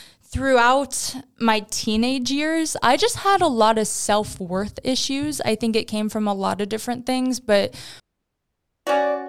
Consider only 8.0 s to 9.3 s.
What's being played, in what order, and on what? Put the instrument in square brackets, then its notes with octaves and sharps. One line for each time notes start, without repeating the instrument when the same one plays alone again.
[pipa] C#4 F#4 [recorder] D5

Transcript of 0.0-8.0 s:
throughout my teenage years. I just had a lot of self worth issues. I think it came from a lot of different things, but